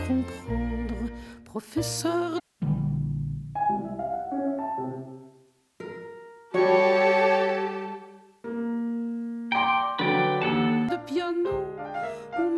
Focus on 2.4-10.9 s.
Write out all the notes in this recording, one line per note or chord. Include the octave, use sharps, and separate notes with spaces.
A#1 D3 E3 G3
G#5
C2
E5
F5
F#5
C#4
E5
A5
C3
A#4
G3 F#4 G4 A4 C#5 A5
A#3
D5 G5 A#5 C6
D3 F#3 B4 D5 G5
D#2 A4 F#5 A5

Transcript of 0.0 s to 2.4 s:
comprendre. Professeur